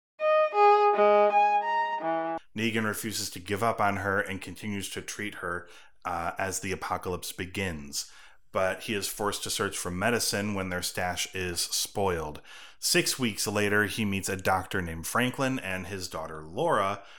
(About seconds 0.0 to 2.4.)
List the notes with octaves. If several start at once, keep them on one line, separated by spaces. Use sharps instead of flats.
D#5
G#4
G#3
G#5
A#5
E3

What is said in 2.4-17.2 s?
Negan refuses to give up on her and continues to treat her uh, as the apocalypse begins. But he is forced to search for medicine when their stash is spoiled. Six weeks later, he meets a doctor named Franklin and his daughter Laura,